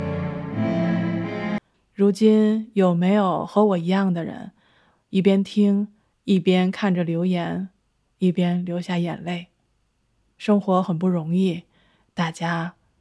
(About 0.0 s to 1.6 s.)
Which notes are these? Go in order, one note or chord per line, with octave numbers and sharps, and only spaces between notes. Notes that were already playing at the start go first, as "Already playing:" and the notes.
Already playing: F#2 D3 F3 G#3 C#4
A2 F3 G#3 C4 E4
F3 G#3 C4